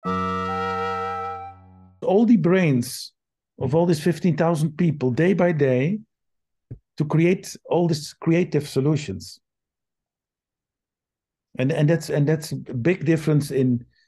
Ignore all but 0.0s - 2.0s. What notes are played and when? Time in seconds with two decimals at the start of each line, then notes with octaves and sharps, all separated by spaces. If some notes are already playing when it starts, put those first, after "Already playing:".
0.05 F#2 A#4 E5 D6
0.48 G5